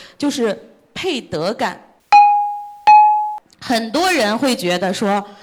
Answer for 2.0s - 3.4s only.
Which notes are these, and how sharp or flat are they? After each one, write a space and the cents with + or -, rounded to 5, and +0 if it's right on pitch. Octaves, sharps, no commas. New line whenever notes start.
G#5 -10
G#5 +30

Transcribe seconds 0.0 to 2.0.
就是配得感。